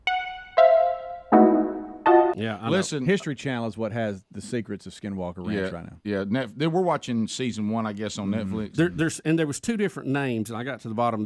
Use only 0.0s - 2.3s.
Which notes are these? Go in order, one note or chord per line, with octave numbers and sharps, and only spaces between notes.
F#5
C5 E5 F5
G#3 A3 B3 D#4 E4 F#4
F4 F#4 D#5 A5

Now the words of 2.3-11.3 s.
Yeah, I know. listen. Uh, History Channel is what has the secrets of Skinwalker Ranch Yeah, right now. yeah. Net, then we're watching season one, I guess, on mm-hmm. Netflix. There, there's and there was two different names, and I got to the bottom of